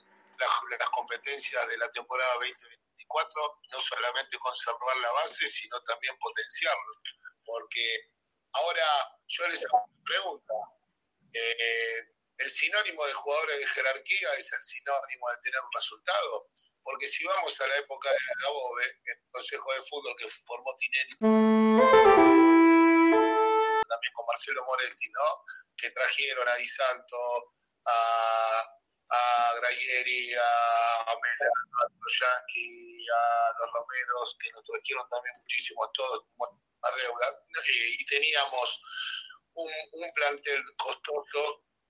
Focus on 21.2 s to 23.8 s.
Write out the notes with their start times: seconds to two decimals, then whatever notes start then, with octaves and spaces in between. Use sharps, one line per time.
21.23 A3
21.80 C5
21.93 A4
22.05 G4
22.18 E4
23.13 A4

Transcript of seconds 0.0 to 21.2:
las, competencias de la temporada 2024, no solamente conservar la base, sino también potenciarlo. Porque ahora yo les hago una pregunta. Eh, ¿El sinónimo de jugadores de jerarquía es el sinónimo de tener un resultado? Porque si vamos a la época de Dabove, el Consejo de Fútbol que formó Tinelli